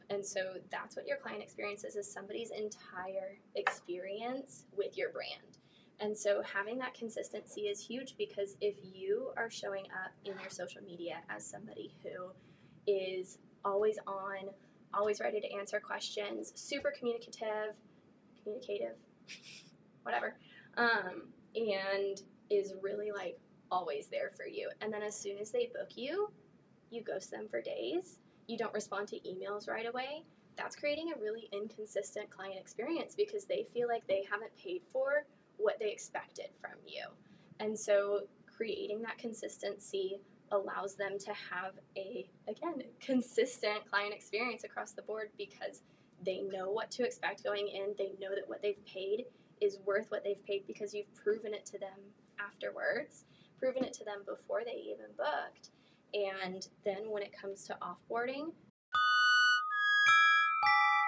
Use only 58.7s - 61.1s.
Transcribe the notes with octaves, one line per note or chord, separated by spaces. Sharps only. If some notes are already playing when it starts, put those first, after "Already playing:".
D#6 F#6
G#6
E6 D7
G#5 D6 B6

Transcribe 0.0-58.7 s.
And so that's what your client experience is, is somebody's entire experience with your brand. And so having that consistency is huge because if you are showing up in your social media as somebody who is always on, always ready to answer questions, super communicative, communicative, whatever, um, and is really like always there for you. And then as soon as they book you, you ghost them for days. You don't respond to emails right away. That's creating a really inconsistent client experience because they feel like they haven't paid for what they expected from you. And so creating that consistency allows them to have a again consistent client experience across the board because they know what to expect going in. They know that what they've paid is worth what they've paid because you've proven it to them afterwards, proven it to them before they even booked. And then when it comes to offboarding,